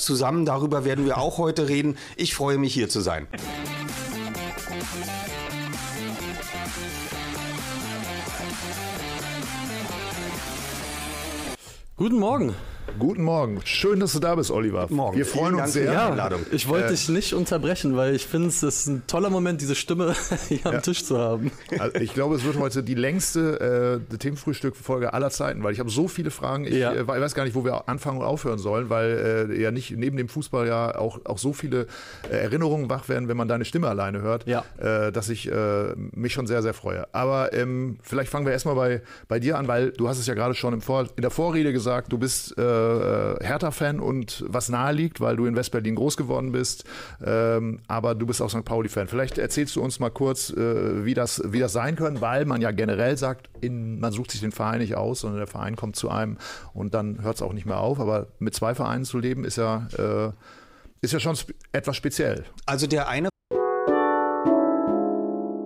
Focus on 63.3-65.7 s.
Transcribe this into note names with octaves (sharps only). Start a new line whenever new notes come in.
F#4 G#4 B4
D4 F#4 A4 D5
C#4 D#4 E4
G#3 F4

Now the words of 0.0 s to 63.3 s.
zusammen? Darüber werden wir auch heute reden. Ich freue mich hier zu sein. Guten Morgen. Guten Morgen. Schön, dass du da bist, Oliver. Morgen. Wir freuen Vielen uns Dank sehr. Einladung. Ich wollte Äh, dich nicht unterbrechen, weil ich finde, es ist ein toller Moment, diese Stimme hier am Ja. Tisch zu haben. Also ich glaube, es wird heute die längste äh, Themenfrühstück-Folge aller Zeiten, weil ich habe so viele Fragen. Ich Ja. äh, weiß gar nicht, wo wir anfangen und aufhören sollen, weil äh, ja nicht neben dem Fußball ja auch, auch so viele äh, Erinnerungen wach werden, wenn man deine Stimme alleine hört, Ja. äh, dass ich äh, mich schon sehr, sehr freue. Aber ähm, vielleicht fangen wir erstmal bei, bei dir an, weil du hast es ja gerade schon im Vor in der Vorrede gesagt, du bist äh, äh, Hertha-Fan und was nahe liegt, weil du in Westberlin groß geworden bist, ähm, aber du bist auch St. Pauli-Fan. Vielleicht erzählst du uns mal kurz, äh, wie, das, wie das sein kann, weil man ja generell sagt, in, man sucht sich den Verein nicht aus, sondern der Verein kommt zu einem und dann hört es auch nicht mehr auf. Aber mit zwei Vereinen zu leben, ist ja, äh, ist ja schon etwas speziell. Also der eine